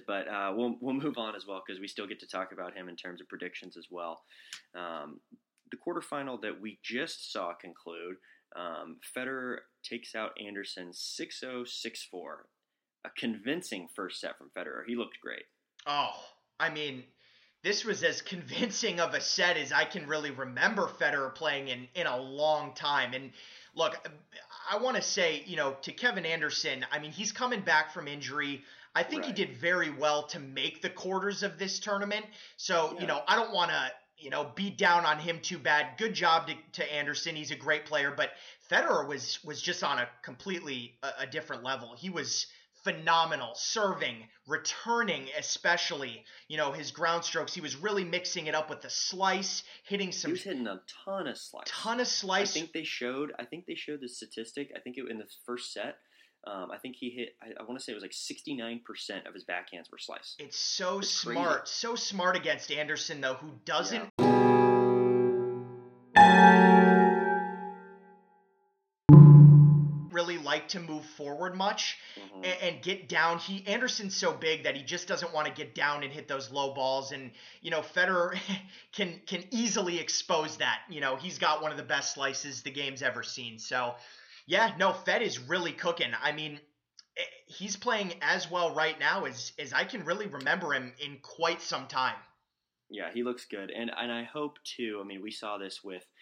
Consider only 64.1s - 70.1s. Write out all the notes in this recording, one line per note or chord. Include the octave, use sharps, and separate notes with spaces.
B2 G3 G#4
F#3 A3 G4 A#4 G#5 A5
D3 F3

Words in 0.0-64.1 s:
But uh, we'll we'll move on as well because we still get to talk about him in terms of predictions as well. Um, the quarterfinal that we just saw conclude, um, Federer takes out Anderson 6-0, 6-4. A convincing first set from Federer. He looked great. Oh, I mean, this was as convincing of a set as I can really remember Federer playing in in a long time. And look, I want to say, you know, to Kevin Anderson, I mean, he's coming back from injury. I think right. he did very well to make the quarters of this tournament. So, yeah. you know, I don't want to you know, beat down on him too bad. Good job to, to Anderson. He's a great player, but Federer was was just on a completely a, a different level. He was phenomenal serving, returning, especially. You know, his ground strokes, he was really mixing it up with the slice, hitting some. He was hitting a ton of slice. Ton of slice. I think they showed. I think they showed the statistic. I think it in the first set. Um, I think he hit. I, I want to say it was like sixty nine percent of his backhands were slice. It's so it's smart, crazy. so smart against Anderson though, who doesn't yeah.